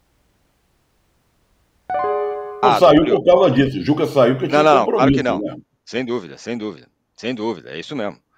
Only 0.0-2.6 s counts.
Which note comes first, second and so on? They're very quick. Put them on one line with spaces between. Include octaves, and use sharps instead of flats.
F#5 D5 C6 G#4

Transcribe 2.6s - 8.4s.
não saiu por causa disso, o Juca saiu porque tinha Não, não, claro que não, né? sem dúvida, sem dúvida, sem dúvida, é isso mesmo.